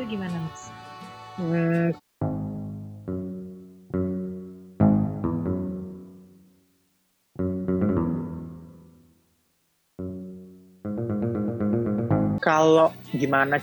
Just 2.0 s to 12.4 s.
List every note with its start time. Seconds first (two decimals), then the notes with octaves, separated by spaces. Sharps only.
2.21 G#1 G#2
3.08 F#2
3.94 F#2
4.80 G#1 G#2
5.24 E2
5.46 F#2
7.39 F#2
7.68 F#2
7.81 G#2
7.89 F#2
7.97 E2
9.99 F#2
10.85 G#2
10.98 A#2
11.10 G#2
11.22 A#2
11.35 G#2
11.48 A#2
11.60 G#2
11.73 A#2
11.86 G#2
11.98 A#2
12.11 G#1 G#2